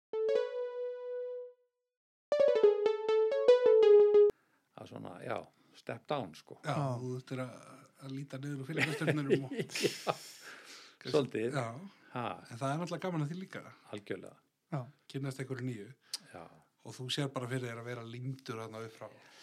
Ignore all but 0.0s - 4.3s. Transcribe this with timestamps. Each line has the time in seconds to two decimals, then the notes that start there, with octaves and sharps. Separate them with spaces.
0.13 A4
0.29 C#5
0.35 B4
2.32 D5
2.40 C#5
2.48 B4
2.55 A4
2.63 G#4
2.86 A4
3.09 A4
3.32 C#5
3.48 B4
3.66 A4
3.83 G#4
4.00 G#4
4.14 G#4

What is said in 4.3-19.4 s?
að svona, já, step down sko. Já, þú þurftir að, að líta niður og fylgjastöfnurum og... svolítið, Já, ha, en það er náttúrulega gaman að því líka. algjörlega. Já, Kynnast einhverju nýju. Já. og þú sér bara fyrir þér að vera límdur þarna upp frá.